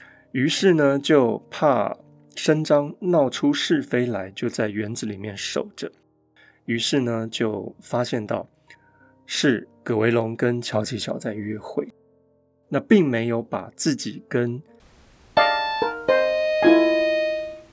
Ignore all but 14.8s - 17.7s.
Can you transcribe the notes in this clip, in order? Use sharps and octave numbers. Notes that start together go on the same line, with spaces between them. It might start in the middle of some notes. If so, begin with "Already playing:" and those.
D5 D#5 F5 A5
A#4
C5 D#5
E4 F4 G#5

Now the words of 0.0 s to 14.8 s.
于是呢，就怕声张闹出是非来，就在园子里面守着。于是呢，就发现到是。葛维龙跟乔琪乔在约会，那并没有把自己跟